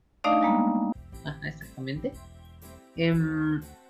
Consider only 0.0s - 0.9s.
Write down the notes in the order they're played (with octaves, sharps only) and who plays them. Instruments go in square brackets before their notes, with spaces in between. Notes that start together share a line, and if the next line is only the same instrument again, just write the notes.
[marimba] A3 D4 D#4 D5 D#5 F5
G3 G#3 A#3 B3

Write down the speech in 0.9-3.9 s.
Ajá, exactamente. Em,